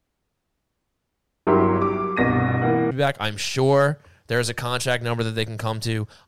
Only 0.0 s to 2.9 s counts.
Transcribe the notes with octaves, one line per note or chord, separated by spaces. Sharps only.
G1 F#3 E4 G4 A#4 C6
D6
G1 C2 B2 A#6 D#7
E3 A#3 F#5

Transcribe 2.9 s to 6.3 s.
be back, I'm sure there's a contract number that they can come to.